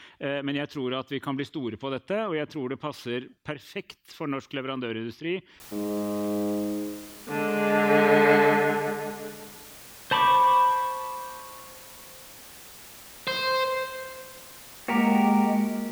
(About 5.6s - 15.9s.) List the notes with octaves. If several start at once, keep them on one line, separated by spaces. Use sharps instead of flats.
G#2
D3 G#3
C5 A5 B5 C#6 D6
C5
G#3 A#3 F#4 G4 A#4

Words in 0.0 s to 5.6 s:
Eh, men jeg tror at vi kan bli store på dette, og jeg tror det passer perfekt for norsk leverandørindustri.